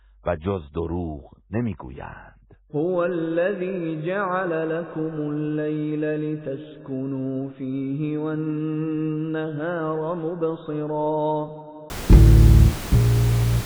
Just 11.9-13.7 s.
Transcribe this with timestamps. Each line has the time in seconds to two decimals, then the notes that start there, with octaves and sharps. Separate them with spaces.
12.10 A1 D2
12.92 A#1